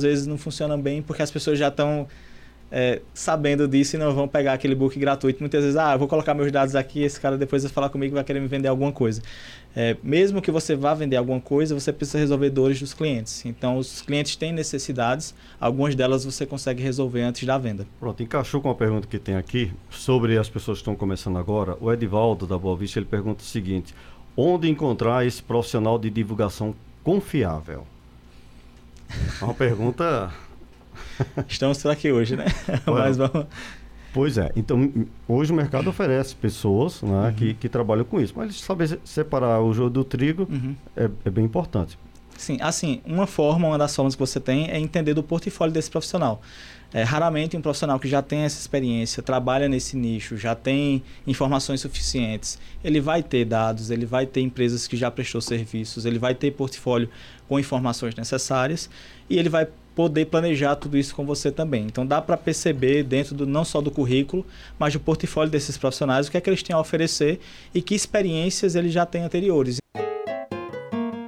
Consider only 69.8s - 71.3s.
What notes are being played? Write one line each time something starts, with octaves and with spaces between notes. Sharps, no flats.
G#4 A4 D5 D#5 F#5 G#5
C4 C#5 E5
D#2 F4 C5 G#5
C#3 B4
A3 A#3
A#3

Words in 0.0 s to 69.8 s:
vezes não funciona bem porque as pessoas já estão é, sabendo disso e não vão pegar aquele book gratuito. Muitas vezes, ah, vou colocar meus dados aqui, esse cara depois vai falar comigo e vai querer me vender alguma coisa. É, mesmo que você vá vender alguma coisa, você precisa resolver dores dos clientes. Então, os clientes têm necessidades, algumas delas você consegue resolver antes da venda. Pronto, encaixou com a pergunta que tem aqui sobre as pessoas que estão começando agora. O Edivaldo da Boa Vista, ele pergunta o seguinte: onde encontrar esse profissional de divulgação confiável? É uma pergunta Estamos por aqui hoje, né? Mas vamos... Pois é, então hoje o mercado oferece pessoas né, uhum. que, que trabalham com isso, mas saber separar o jogo do trigo uhum. é, é bem importante. Sim, assim, uma forma, uma das formas que você tem é entender do portfólio desse profissional. É, raramente um profissional que já tem essa experiência, trabalha nesse nicho, já tem informações suficientes, ele vai ter dados, ele vai ter empresas que já prestou serviços, ele vai ter portfólio com informações necessárias e ele vai poder planejar tudo isso com você também. Então dá para perceber dentro do não só do currículo, mas do portfólio desses profissionais o que é que eles têm a oferecer e que experiências eles já têm anteriores.